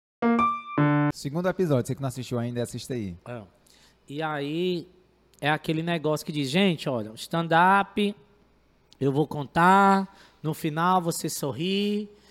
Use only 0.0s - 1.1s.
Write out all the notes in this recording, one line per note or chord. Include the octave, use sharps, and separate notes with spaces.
A#3
D6
D3